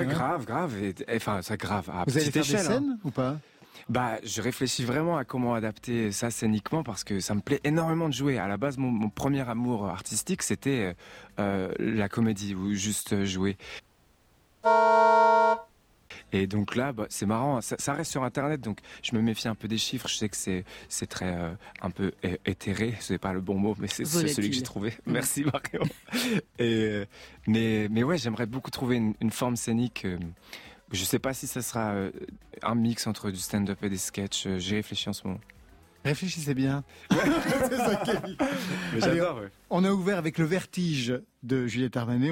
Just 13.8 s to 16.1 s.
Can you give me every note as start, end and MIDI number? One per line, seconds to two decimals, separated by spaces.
14.65 15.53 57
14.65 15.53 70